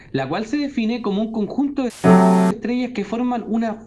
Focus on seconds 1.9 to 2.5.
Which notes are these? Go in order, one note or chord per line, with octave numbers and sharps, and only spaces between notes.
C3 F#3 A3